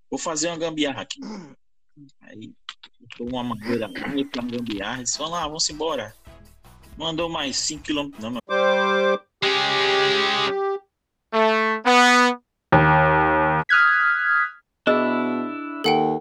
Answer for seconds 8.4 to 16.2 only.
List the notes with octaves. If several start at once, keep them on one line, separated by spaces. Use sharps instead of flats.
G3 C5 D6
G#3 C#4 G4
A3
B3
D#2
D#6 F6 F#6 G#6 B6
B2 D4 E4 G#4 D#5 E6
D#2 A4 F#5 G5